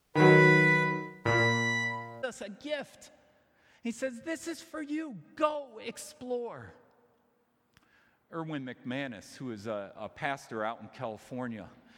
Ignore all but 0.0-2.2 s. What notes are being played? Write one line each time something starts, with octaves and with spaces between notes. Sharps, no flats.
D#3 F#3 B4 B5
A#2 B5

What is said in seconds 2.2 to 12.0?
us a gift. He says, This is for you. Go explore. Erwin McManus, who is a, a pastor out in California,